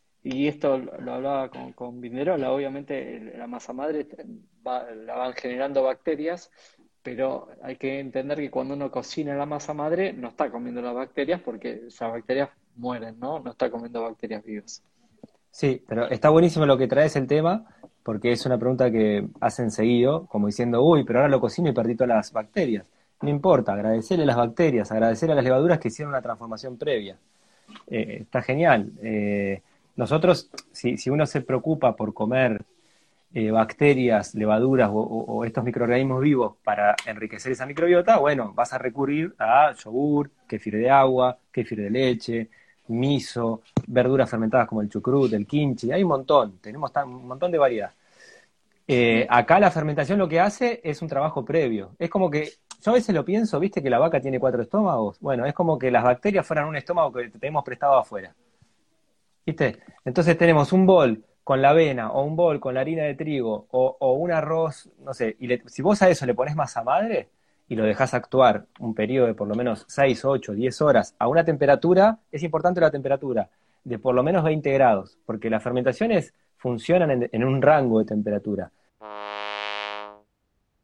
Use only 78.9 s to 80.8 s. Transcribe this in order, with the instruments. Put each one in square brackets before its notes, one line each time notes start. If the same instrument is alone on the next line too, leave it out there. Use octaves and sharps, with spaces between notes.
[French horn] G#2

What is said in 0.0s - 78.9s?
y esto lo hablaba con, con Vinderola, obviamente la masa madre la van generando bacterias, pero hay que entender que cuando uno cocina la masa madre no está comiendo las bacterias porque esas bacterias mueren, ¿no? No está comiendo bacterias vivas. Sí, pero está buenísimo lo que traes el tema, porque es una pregunta que hacen seguido, como diciendo, uy, pero ahora lo cocino y perdí todas las bacterias. No importa, agradecerle a las bacterias, agradecer a las levaduras que hicieron una transformación previa. Eh, está genial. Eh, nosotros, si, si, uno se preocupa por comer eh, bacterias, levaduras o, estos microorganismos vivos para enriquecer esa microbiota, bueno, vas a recurrir a yogur, kefir de agua, kefir de leche, miso, verduras fermentadas como el chucrut, el kimchi, hay un montón, tenemos un montón de variedad. Eh, acá la fermentación lo que hace es un trabajo previo. Es como que, yo a veces lo pienso, viste que la vaca tiene cuatro estómagos. Bueno, es como que las bacterias fueran un estómago que tenemos prestado afuera. ¿Viste? Entonces tenemos un bol con la avena o un bol con la harina de trigo o, un arroz, no sé, y si vos a eso le pones masa madre, y lo dejas actuar un periodo de por lo menos 6, 8, 10 horas a una temperatura, es importante la temperatura, de por lo menos 20 grados, porque las fermentaciones funcionan en, un rango de temperatura.